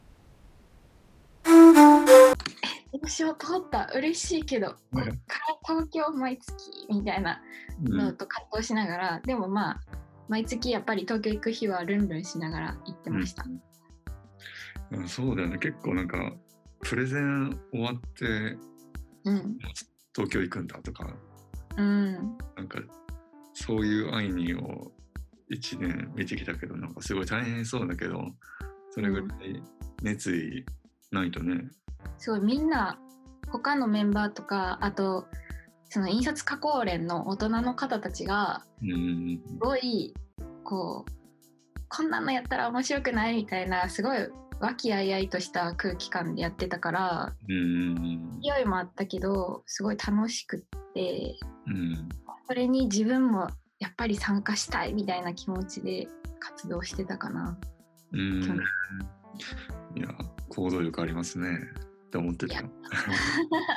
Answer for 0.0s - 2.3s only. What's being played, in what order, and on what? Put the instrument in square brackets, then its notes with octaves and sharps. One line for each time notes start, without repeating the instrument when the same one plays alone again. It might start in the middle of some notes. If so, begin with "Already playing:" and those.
[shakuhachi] E4
D4
C5